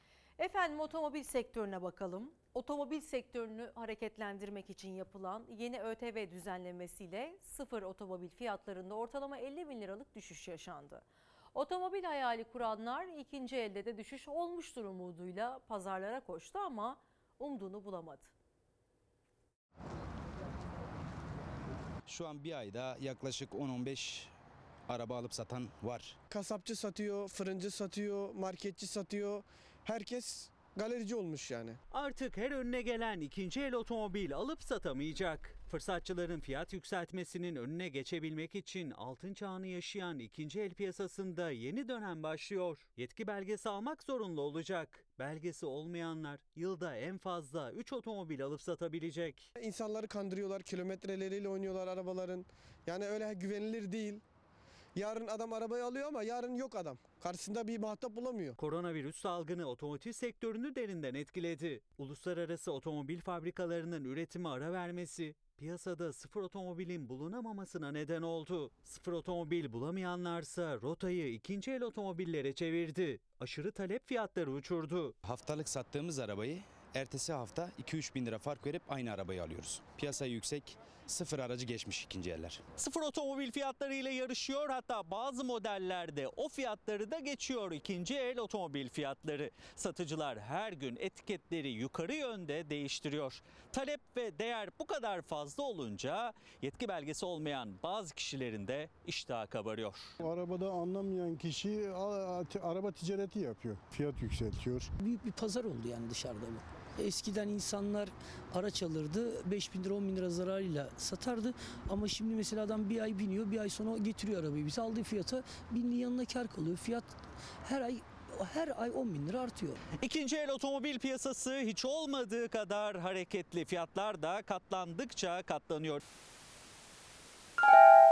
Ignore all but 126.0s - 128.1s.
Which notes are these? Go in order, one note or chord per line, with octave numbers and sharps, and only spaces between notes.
F6
G#5
G5
E5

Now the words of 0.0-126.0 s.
Efendim otomobil sektörüne bakalım. Otomobil sektörünü hareketlendirmek için yapılan yeni ÖTV düzenlemesiyle sıfır otomobil fiyatlarında ortalama 50 bin liralık düşüş yaşandı. Otomobil hayali kuranlar ikinci elde de düşüş olmuştur umuduyla pazarlara koştu ama umduğunu bulamadı. Şu an bir ayda yaklaşık 10-15 araba alıp satan var. Kasapçı satıyor, fırıncı satıyor, marketçi satıyor. Herkes galerici olmuş yani. Artık her önüne gelen ikinci el otomobil alıp satamayacak. Fırsatçıların fiyat yükseltmesinin önüne geçebilmek için altın çağını yaşayan ikinci el piyasasında yeni dönem başlıyor. Yetki belgesi almak zorunlu olacak. Belgesi olmayanlar yılda en fazla 3 otomobil alıp satabilecek. İnsanları kandırıyorlar, kilometreleriyle oynuyorlar arabaların. Yani öyle güvenilir değil. Yarın adam arabayı alıyor ama yarın yok adam. Karşısında bir muhatap bulamıyor. Koronavirüs salgını otomotiv sektörünü derinden etkiledi. Uluslararası otomobil fabrikalarının üretimi ara vermesi piyasada sıfır otomobilin bulunamamasına neden oldu. Sıfır otomobil bulamayanlarsa rotayı ikinci el otomobillere çevirdi. Aşırı talep fiyatları uçurdu. Haftalık sattığımız arabayı ertesi hafta 2-3 bin lira fark verip aynı arabayı alıyoruz. Piyasa yüksek, sıfır aracı geçmiş ikinci eller. Sıfır otomobil fiyatlarıyla yarışıyor hatta bazı modellerde o fiyatları da geçiyor ikinci el otomobil fiyatları. Satıcılar her gün etiketleri yukarı yönde değiştiriyor. Talep ve değer bu kadar fazla olunca yetki belgesi olmayan bazı kişilerin de iştahı kabarıyor. Arabada anlamayan kişi araba ticareti yapıyor. Fiyat yükseltiyor. Büyük bir pazar oldu yani dışarıda bu. Eskiden insanlar araç alırdı 5 bin lira 10 bin lira zararıyla satardı ama şimdi mesela adam bir ay biniyor bir ay sonra getiriyor arabayı bize aldığı fiyata binliğin yanına kar kalıyor. Fiyat her ay her ay 10 bin lira artıyor. İkinci el otomobil piyasası hiç olmadığı kadar hareketli. Fiyatlar da katlandıkça katlanıyor.